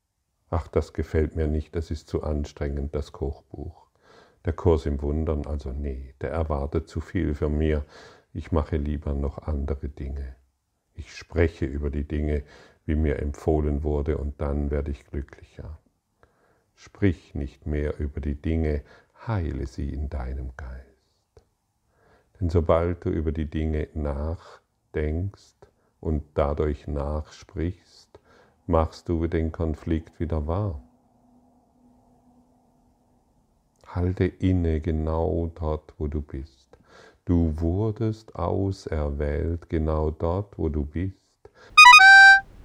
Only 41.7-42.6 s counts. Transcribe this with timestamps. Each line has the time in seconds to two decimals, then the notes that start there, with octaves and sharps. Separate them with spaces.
41.78 D#6
41.85 B5
41.93 D#6
42.00 G5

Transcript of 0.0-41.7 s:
Ach, das gefällt mir nicht, das ist zu anstrengend, das Kochbuch. Der Kurs im Wundern, also nee, der erwartet zu viel für mir ich mache lieber noch andere Dinge. Ich spreche über die Dinge, wie mir empfohlen wurde, und dann werde ich glücklicher. Sprich nicht mehr über die Dinge, heile sie in deinem Geist. Denn sobald du über die Dinge nachdenkst und dadurch nachsprichst, machst du den Konflikt wieder wahr. Halte inne genau dort, wo du bist. Du wurdest auserwählt, genau dort, wo du bist,